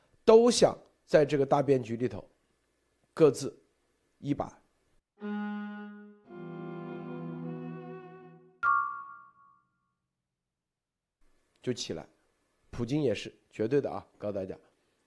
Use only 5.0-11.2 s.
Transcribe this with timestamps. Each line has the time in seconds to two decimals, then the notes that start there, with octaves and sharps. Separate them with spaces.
5.21 G#3
6.28 E3 G3 B3 F4
7.46 F#4
8.63 C#6 D6 F6